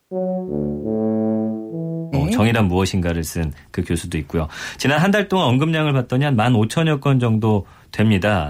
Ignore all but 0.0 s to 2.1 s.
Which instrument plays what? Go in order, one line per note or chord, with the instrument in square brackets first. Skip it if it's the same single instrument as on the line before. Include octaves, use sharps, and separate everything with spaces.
[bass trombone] F#3
D2
A2
E3